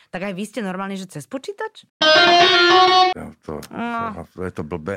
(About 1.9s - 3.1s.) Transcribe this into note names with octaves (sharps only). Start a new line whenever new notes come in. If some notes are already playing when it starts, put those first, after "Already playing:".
D#4
F4
F4
F#4
F4
F#4
F#4